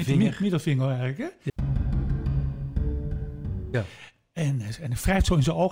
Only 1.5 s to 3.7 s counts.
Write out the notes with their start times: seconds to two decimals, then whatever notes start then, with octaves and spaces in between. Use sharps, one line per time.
1.59 C#3
1.76 C#3
1.92 E3
2.09 D3
2.26 C#3
2.76 D3
3.11 D3
3.45 F#2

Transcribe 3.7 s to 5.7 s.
ja, En, en hij wrijft zo in zijn oog.